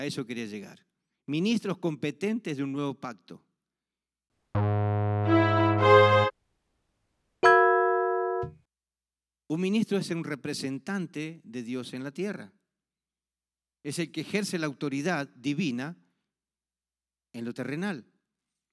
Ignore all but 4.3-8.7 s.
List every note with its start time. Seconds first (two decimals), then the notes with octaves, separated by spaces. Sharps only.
4.55 G#2
5.25 E4
5.80 G#4 C5
7.43 F#4 A#4 F5 B5 E6 G#6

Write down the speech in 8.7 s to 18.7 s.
Un ministro es un representante de Dios en la tierra. Es el que ejerce la autoridad divina en lo terrenal.